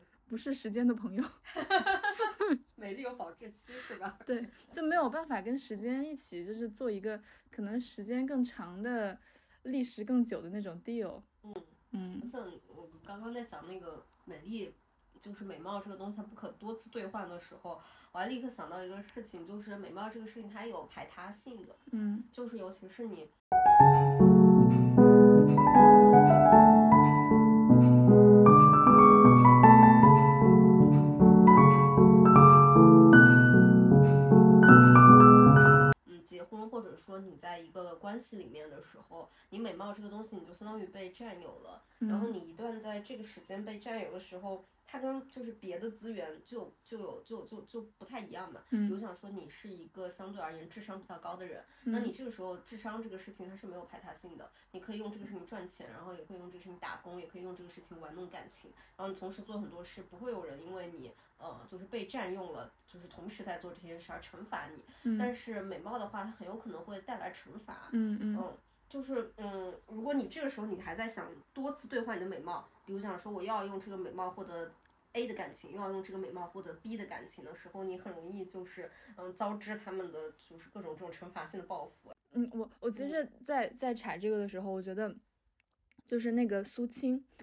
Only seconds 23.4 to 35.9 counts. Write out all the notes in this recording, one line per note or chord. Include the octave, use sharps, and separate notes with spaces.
F#5
G#5
C#3 A5
F#3 A3
B2
G#3 B3
D3
B5
A5
G#3 B3 G#5
D3 F#5
E5
F#5
G#5
A3 A5
D3 B5
A3
B2
G#3 B3
D3 D6
E6
G#3 B3 D6
C#6
B2 C#6
B5
A3 A5
A5
C#3 B5
F#3 A3
D3
F#3 A3
B5
C#3 C#6
F#3 A3
E6
C#3 D6
E3 A3
B2 F#6
F#3 A3
C#3
F#3 A3
F#6
B2 E6
D6
G#3 B3
E6
C#3
F#6
E6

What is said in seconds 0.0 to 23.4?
不是时间的朋友，美丽有保质期是吧？对，就没有办法跟时间一起，就是做一个可能时间更长的、历时更久的那种 deal。嗯嗯。像我刚刚在想那个美丽，就是美貌这个东西它不可多次兑换的时候，我还立刻想到一个事情，就是美貌这个事情它有排他性的，嗯就是尤其是你。